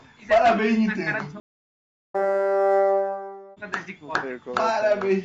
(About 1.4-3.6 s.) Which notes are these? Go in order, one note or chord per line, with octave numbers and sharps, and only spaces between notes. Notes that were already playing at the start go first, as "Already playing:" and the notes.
G3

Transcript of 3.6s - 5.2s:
dos. Parabéns,